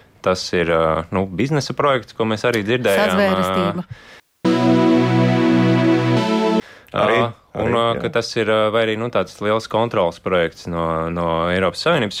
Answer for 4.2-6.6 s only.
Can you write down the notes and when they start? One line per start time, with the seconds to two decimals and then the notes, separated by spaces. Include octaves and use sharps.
4.45 B2 F#3 B3 E4
6.16 F#3 A3 E4 A4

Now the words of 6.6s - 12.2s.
Arī, un arī, ka tas ir arī nu, tāds liels kontrols projekts no, no Eiropas Savienības.